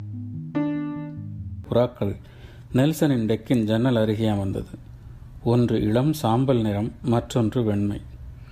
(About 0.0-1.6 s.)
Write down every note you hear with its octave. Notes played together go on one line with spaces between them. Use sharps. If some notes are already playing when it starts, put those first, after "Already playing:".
Already playing: G#2
B3
D#3
D#3 D4
B3
D#3
G#2
F2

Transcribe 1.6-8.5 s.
புறாக்கள் நெல்சனின் டெக்கின் ஜன்னல் அருகே அமர்ந்தது. ஒன்று இளம் சாம்பல் நிறம் மற்றொன்று வெண்மை.